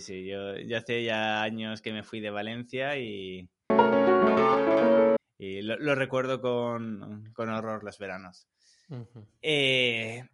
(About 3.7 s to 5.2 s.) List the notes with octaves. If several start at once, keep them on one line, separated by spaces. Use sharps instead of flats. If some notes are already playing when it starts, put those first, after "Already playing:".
Already playing: C3 A3 C#4 F#4
A#4
C#4
F#4
B2 A3
C3 A4
C#3 C#4
C3 E4
C#3 A#3
A4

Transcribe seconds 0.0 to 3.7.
sí. Yo, yo, hace ya años que me fui de Valencia y,